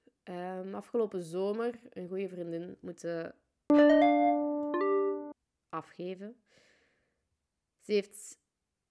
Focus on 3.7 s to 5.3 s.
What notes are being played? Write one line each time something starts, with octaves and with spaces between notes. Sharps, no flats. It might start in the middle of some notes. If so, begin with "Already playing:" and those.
Already playing: D4
D5
D#5
F5
F4
G4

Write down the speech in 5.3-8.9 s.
afgeven. Ze heeft